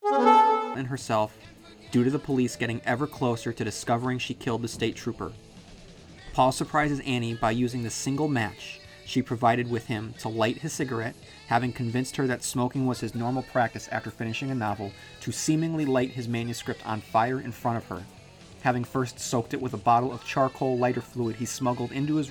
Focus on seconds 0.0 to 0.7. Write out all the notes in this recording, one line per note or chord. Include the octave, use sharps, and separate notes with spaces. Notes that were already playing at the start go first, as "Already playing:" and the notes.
G#4
C#4
B3
A4